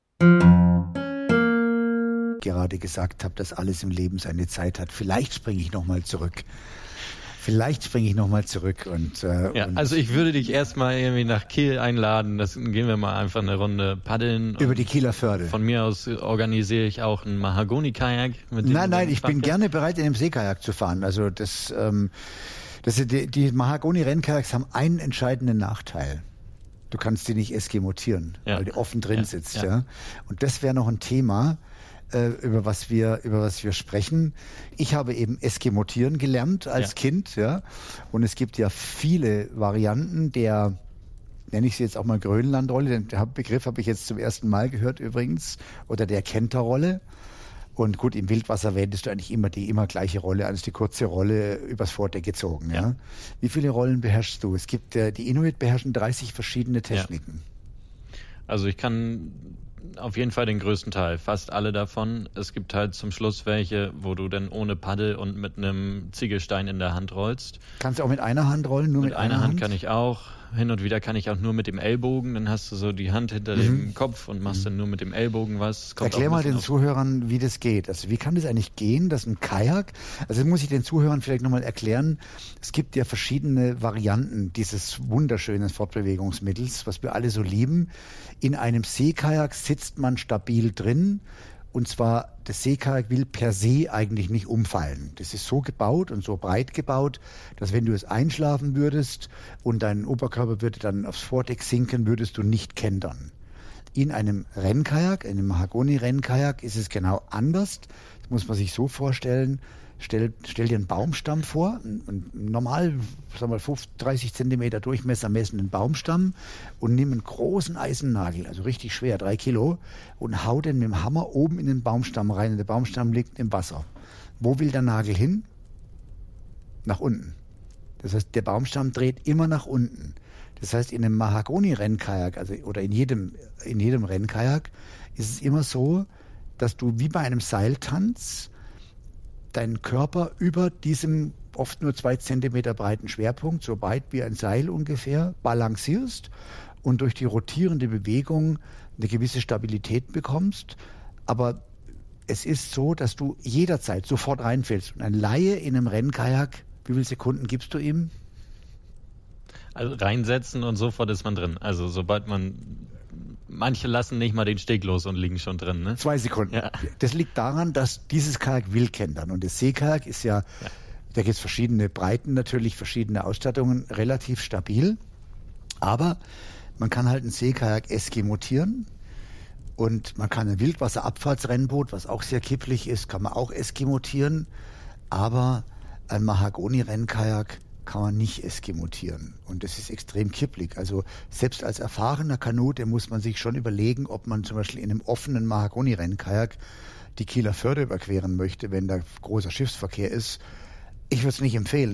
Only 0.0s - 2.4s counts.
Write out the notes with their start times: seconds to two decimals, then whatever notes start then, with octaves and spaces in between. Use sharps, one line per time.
0.21 F3
0.40 F2
0.95 C#4
1.29 A#3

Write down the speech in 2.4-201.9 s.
gerade gesagt habe, dass alles im Leben seine Zeit hat. Vielleicht springe ich nochmal zurück. Vielleicht springe ich nochmal zurück und, äh, ja, und also ich würde dich erstmal irgendwie nach Kiel einladen. Das gehen wir mal einfach eine Runde paddeln. Über die Kieler Förde. Von mir aus organisiere ich auch einen Mahagoni-Kajak. Nein, nein, ich bin gerne bereit, in einem Seekajak zu fahren. Also das, ähm, das die, die Mahagoni-Rennkajaks haben einen entscheidenden Nachteil. Du kannst die nicht eskimotieren, ja. weil die offen drin ja, sitzt. Ja. ja. Und das wäre noch ein Thema äh, über was wir über was wir sprechen. Ich habe eben Eskimotieren gelernt als ja. Kind, ja. Und es gibt ja viele Varianten der nenne ich sie jetzt auch mal Grönlandrolle, den Begriff habe ich jetzt zum ersten Mal gehört übrigens, oder der Kenterrolle. Und gut, im Wildwasser wendest du eigentlich immer die immer gleiche Rolle, also die kurze Rolle übers Vordeck gezogen. Ja. ja. Wie viele Rollen beherrschst du? Es gibt äh, die Inuit beherrschen 30 verschiedene Techniken. Ja. Also ich kann auf jeden Fall den größten Teil, fast alle davon. Es gibt halt zum Schluss welche, wo du dann ohne Paddel und mit einem Ziegelstein in der Hand rollst. Kannst du auch mit einer Hand rollen? Nur mit, mit einer, Hand? Hand kann ich auch hin und wieder kann ich auch nur mit dem Ellbogen, dann hast du so die Hand hinter mhm. dem Kopf und machst mhm. dann nur mit dem Ellbogen was. Erklär mal den Zuhörern, wie das geht. Also wie kann das eigentlich gehen, dass ein Kajak, also das muss ich den Zuhörern vielleicht nochmal erklären, es gibt ja verschiedene Varianten dieses wunderschönen Fortbewegungsmittels, was wir alle so lieben. In einem Seekajak sitzt man stabil drin, und zwar, das Seekajak will per se eigentlich nicht umfallen. Das ist so gebaut und so breit gebaut, dass wenn du es einschlafen würdest und dein Oberkörper würde dann aufs Vordeck sinken, würdest du nicht kentern. In einem Rennkajak, einem Mahagoni-Rennkajak ist es genau anders. Das muss man sich so vorstellen. Stell, stell dir einen Baumstamm vor, einen normal, sagen wir 50, 30 Zentimeter Durchmesser messenden Baumstamm und nimm einen großen Eisennagel, also richtig schwer, drei Kilo, und hau den mit dem Hammer oben in den Baumstamm rein und der Baumstamm liegt im Wasser. Wo will der Nagel hin? Nach unten. Das heißt, der Baumstamm dreht immer nach unten. Das heißt, in einem Mahagoni-Rennkajak, also, oder in jedem, in jedem Rennkajak, ist es immer so, dass du wie bei einem Seiltanz deinen Körper über diesem oft nur zwei Zentimeter breiten Schwerpunkt, so breit wie ein Seil ungefähr, balancierst und durch die rotierende Bewegung eine gewisse Stabilität bekommst. Aber es ist so, dass du jederzeit sofort reinfällst. Und ein Laie in einem Rennkajak, wie viele Sekunden gibst du ihm? Also reinsetzen und sofort ist man drin. Also sobald man manche lassen nicht mal den Steg los und liegen schon drin. Ne? Zwei Sekunden. Ja. Das liegt daran, dass dieses Kajak will kentern. Und das Seekajak ist ja, ja. da gibt es verschiedene Breiten natürlich, verschiedene Ausstattungen, relativ stabil. Aber man kann halt ein Seekajak eskimotieren. Und man kann ein Wildwasserabfahrtsrennboot, was auch sehr kipplich ist, kann man auch eskimotieren. Aber ein Mahagoni-Rennkajak kann man nicht eskimotieren. Und das ist extrem kipplig. Also selbst als erfahrener Kanute muss man sich schon überlegen, ob man zum Beispiel in einem offenen Mahagoni-Rennkajak die Kieler Förde überqueren möchte, wenn da großer Schiffsverkehr ist. Ich würde es nicht empfehlen.